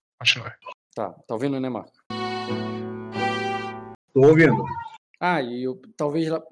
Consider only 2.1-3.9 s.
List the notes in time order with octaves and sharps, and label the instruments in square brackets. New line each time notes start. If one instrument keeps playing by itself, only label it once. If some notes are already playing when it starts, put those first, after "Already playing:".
Already playing: [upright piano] A2 F#3 B3 [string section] F#4
[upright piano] A2 F#3 B3
[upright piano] A2 F#3 B3 [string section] G4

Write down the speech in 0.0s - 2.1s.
Continue. Tá, tá ouvindo, né, Marco?